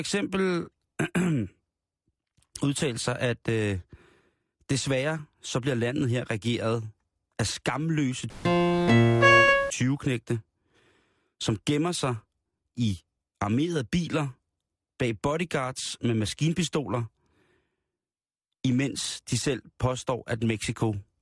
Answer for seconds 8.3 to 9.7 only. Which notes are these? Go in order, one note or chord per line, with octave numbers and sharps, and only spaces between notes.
F3
A#2 E5
C#5